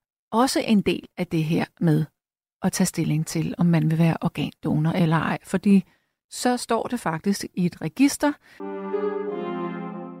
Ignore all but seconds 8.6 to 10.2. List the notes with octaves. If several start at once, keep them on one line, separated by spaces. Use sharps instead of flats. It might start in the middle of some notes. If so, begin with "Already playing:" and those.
Already playing: G3 D4
G#4
F3 G#3 C4 F4